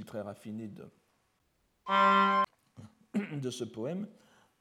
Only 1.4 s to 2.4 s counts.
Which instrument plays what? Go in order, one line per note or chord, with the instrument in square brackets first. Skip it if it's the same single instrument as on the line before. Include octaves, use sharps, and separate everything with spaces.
[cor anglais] G3 [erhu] C6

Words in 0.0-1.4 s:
très raffiné